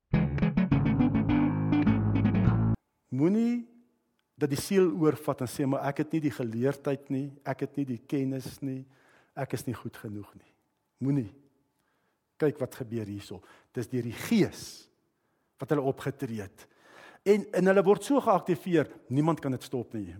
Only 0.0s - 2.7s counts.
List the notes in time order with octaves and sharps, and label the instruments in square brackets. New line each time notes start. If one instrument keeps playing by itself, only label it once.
[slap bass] D2 C#3 E3 G#3
E3 G#3
F#3 A3
G#1 F#2 C#3 A3 C#4
A3 C#4
B3 D4
A3 C#4
G#1 G#2 B3 D4
D4
A1 G#2 A3 C#4
A3 C#4
G#3 B3
F#3 A3
A1 A2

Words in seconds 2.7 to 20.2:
Moenie dat die siel oorvat en sê maar ek het nie die geleerdheid nie, ek het nie die kennis nie, ek is nie goed genoeg nie. Moenie. Kyk wat gebeur hierso. Dis deur die gees wat hulle opgetree het. En en hulle word so geaktiveer, niemand kan dit stop nie.